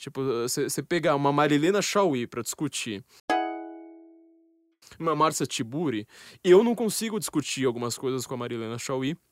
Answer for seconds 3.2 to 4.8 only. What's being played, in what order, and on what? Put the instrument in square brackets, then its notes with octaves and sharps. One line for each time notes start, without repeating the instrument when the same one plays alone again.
[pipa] E4 G#4 D#5 F#5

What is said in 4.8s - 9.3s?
uma Márcia Tiburi, eu não consigo discutir algumas coisas com a Marilena Chauí